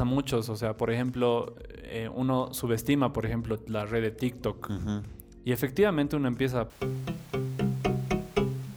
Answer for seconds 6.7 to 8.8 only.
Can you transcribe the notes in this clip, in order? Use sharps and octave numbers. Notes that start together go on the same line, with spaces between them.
C3
E3
C3
C2
C2 D#4 F#4
E3 D#4 F#4
C3 E4 G#4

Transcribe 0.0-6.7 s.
muchos, o sea, por ejemplo, eh, uno subestima, por ejemplo, la red de TikTok. Y efectivamente uno empieza,